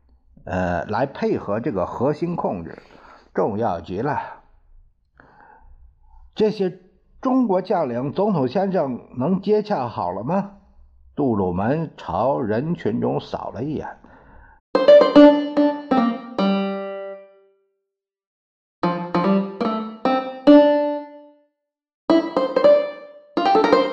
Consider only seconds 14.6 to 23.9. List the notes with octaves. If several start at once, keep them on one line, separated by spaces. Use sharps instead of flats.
C5
D5
C5
D4
D4
C4
A#3
G3
F3
F3
G3
A#3
A3
C4
D4
E4
C5
C5
D5
F4
G4
A4
A#4
C5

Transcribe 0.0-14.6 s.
呃，来配合这个核心控制，重要极了。这些中国将领，总统先生能接洽好了吗？杜鲁门朝人群中扫了一眼，